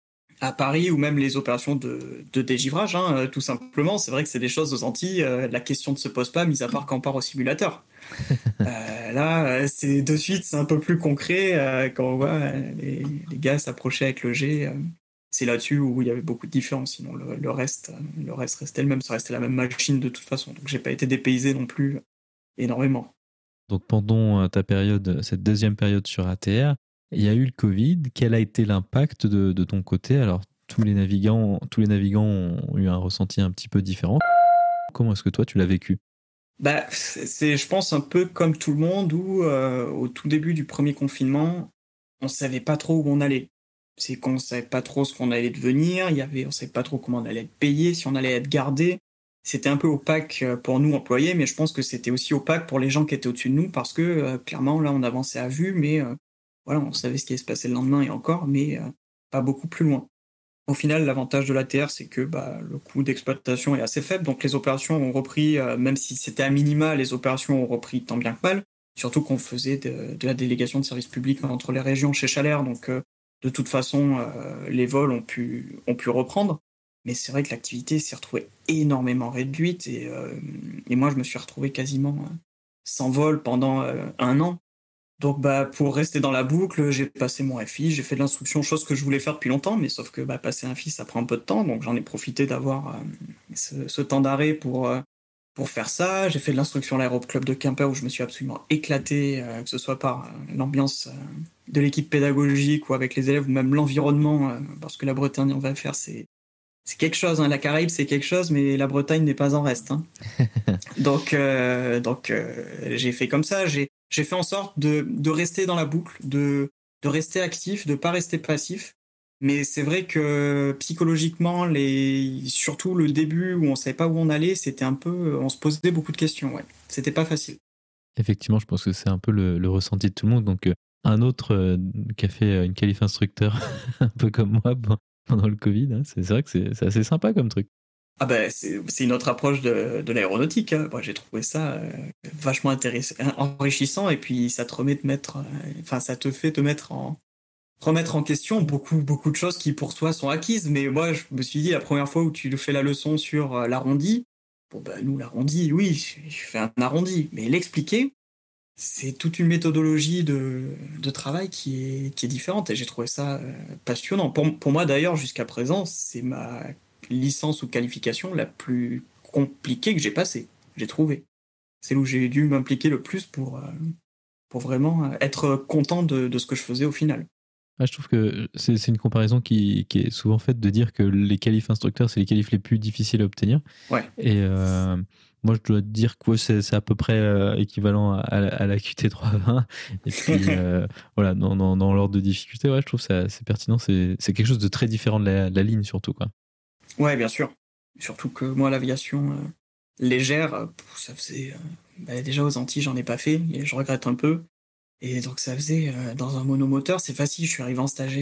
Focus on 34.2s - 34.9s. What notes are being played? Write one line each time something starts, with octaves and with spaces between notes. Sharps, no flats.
F5